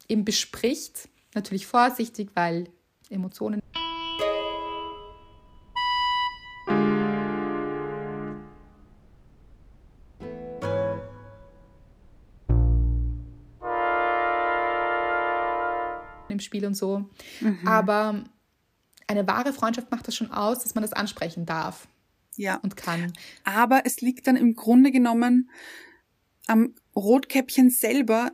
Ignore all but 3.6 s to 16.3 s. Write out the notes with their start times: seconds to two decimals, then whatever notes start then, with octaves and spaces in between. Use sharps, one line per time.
3.76 E4
4.19 G#4 C#5 D#5
5.76 B5
6.67 D3 G#3 F4 G4
10.20 E3 A3 B3
10.62 G#2 E3 B3 C#4 B4 G#5
12.49 A#1
13.62 D#4 F4 A4 A#4 D5 B5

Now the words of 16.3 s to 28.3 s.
im Spiel und so. Mhm. Aber eine wahre Freundschaft macht das schon aus, dass man das ansprechen darf. Ja. Und kann. Aber es liegt dann im Grunde genommen am Rotkäppchen selber,